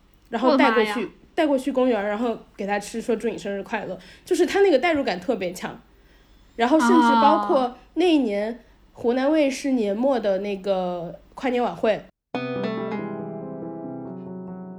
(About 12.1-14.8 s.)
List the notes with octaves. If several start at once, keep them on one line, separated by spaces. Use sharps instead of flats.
C3 B3
G3
A3
G3
G#3
E3
E3
C4
E3
C3
F#3
F#3
F#3